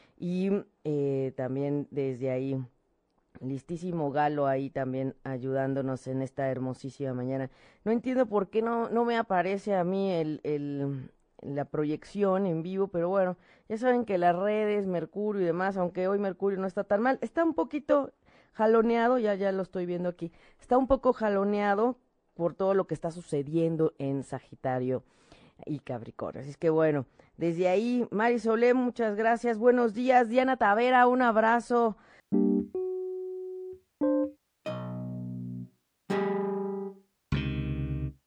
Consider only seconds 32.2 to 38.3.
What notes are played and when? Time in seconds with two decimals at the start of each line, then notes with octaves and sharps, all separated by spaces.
32.32 G3 A#3 D4 G4
32.75 F#4
34.01 D4 C5
34.66 B1 D#5
36.10 G3 G4 G#4 D#5
37.32 C#2 C3 D#3